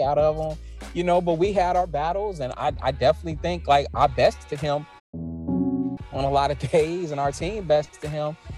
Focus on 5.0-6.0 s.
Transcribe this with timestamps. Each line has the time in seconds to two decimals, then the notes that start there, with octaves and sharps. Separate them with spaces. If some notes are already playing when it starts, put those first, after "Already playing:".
5.13 E2
5.47 C3 F#3 C#4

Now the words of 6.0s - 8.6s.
on a lot of days, and our team bested him.